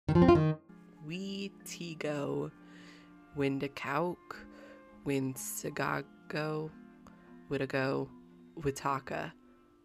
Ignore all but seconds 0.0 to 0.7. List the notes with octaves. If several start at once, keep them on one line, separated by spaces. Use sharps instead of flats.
D#3
F3
C4
F4
D#3